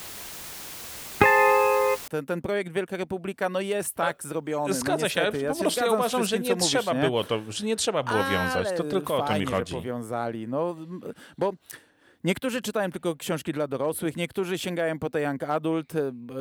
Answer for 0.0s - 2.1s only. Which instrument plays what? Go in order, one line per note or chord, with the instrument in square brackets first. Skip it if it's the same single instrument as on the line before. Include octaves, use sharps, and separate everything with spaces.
[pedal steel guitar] G#4 C5 A5